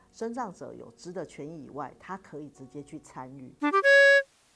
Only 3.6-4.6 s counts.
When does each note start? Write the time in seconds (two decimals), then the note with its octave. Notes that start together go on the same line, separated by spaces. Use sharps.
3.62 D4
3.73 G4
3.83 C#5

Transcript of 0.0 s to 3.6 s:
身障者有知的权益以外，他可以直接去参与。